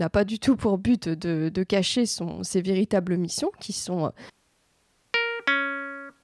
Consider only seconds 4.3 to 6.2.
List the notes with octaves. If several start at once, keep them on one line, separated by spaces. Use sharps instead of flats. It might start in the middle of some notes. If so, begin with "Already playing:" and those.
A#4
C#4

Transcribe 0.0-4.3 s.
pas du tout pour but de, cacher son, ses véritables missions, qui sont euh,